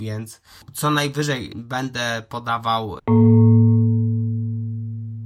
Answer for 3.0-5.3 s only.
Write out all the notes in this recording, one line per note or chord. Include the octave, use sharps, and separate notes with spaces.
A2 A#3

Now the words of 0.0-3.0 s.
więc co najwyżej będę podawał